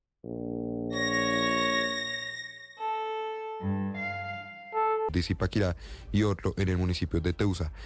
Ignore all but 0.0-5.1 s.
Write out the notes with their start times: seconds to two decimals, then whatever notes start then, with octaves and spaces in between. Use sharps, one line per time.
0.24 A#1
0.93 C#5 A#6
2.78 A4
3.61 G2
3.97 F5
4.74 A4